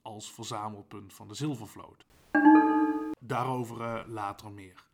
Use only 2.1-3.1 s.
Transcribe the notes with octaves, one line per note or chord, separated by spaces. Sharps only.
D4
D#4
A4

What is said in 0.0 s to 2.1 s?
als verzamelpunt van de zilvervloot.